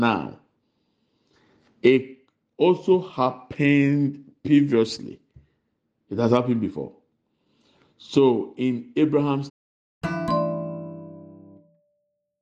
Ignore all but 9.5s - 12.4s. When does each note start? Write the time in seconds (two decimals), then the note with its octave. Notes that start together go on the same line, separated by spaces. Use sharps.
10.03 G2 D#3 F3 E4
10.28 E3 A3 C#4 D5 C6